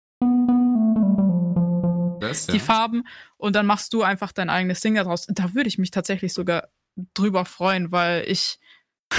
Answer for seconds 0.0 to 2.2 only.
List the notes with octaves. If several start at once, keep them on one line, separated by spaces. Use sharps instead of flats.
B3
B3
A3
A3
G3
G3
F3
F3
F3